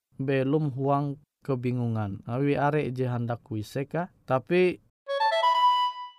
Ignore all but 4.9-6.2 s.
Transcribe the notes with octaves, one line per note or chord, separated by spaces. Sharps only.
C#5
A5
E5
B5
B5